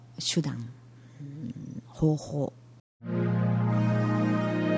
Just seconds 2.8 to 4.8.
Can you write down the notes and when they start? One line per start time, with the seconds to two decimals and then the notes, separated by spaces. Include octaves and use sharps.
3.00 A#2 F3 G#3
3.64 D#4 D#5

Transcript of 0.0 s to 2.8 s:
手段、方法